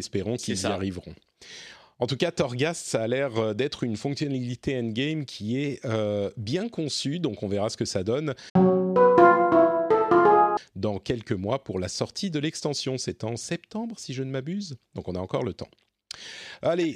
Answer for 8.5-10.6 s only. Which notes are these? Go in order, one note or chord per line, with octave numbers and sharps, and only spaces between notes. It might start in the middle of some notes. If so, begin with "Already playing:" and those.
F#3
B4
F4
E4
A4
F4
G#4